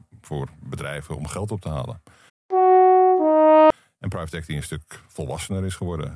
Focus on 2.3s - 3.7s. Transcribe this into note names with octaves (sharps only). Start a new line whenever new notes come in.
F#4
D#4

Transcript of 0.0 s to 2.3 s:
voor bedrijven om geld op te halen.